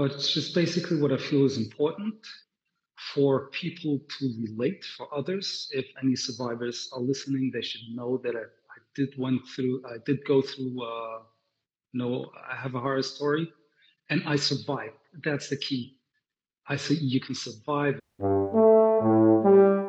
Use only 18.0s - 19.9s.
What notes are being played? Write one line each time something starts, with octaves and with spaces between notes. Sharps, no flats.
G2
A3
A2
G3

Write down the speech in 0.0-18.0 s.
but it's just basically what I feel is important for people to relate for others. If any survivors are listening, they should know that I, I did went through, I did go through, uh, know, I have a horror story and I survived. That's the key. I say you can survive.